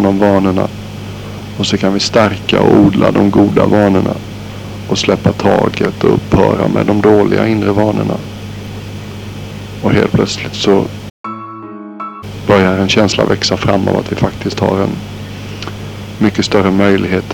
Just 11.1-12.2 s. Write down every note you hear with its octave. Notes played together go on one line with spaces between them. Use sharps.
A2 C#6 E6
G#3 D#4
C#6 E6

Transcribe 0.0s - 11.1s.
de vanorna. Och så kan vi stärka och odla de goda vanorna. Och släppa taget och upphöra med de dåliga inre vanorna. Och helt plötsligt så